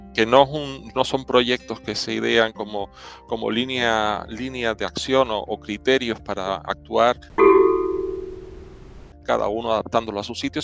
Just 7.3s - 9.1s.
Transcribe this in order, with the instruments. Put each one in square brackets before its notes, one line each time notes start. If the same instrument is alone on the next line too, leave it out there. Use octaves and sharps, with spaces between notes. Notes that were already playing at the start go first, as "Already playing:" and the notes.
[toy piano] E4 F#4 G4 A4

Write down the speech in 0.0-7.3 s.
que no, no son proyectos que se idean como, como línea, línea de acción o, criterios para actuar